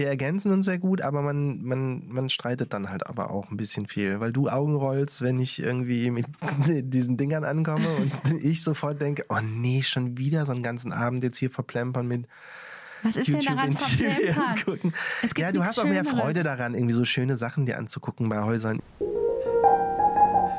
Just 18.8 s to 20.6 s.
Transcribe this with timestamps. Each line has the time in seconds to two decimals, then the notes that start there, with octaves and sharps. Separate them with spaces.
19.01 G#4
19.15 A#4
19.28 C5
19.46 A#4
19.64 G5
19.99 G#5
20.16 G#5
20.34 G5